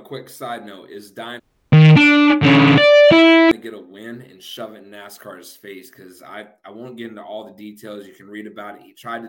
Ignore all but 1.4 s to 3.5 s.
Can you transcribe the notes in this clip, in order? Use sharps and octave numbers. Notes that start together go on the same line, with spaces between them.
D#3
D4
D3 C#4
D5
E4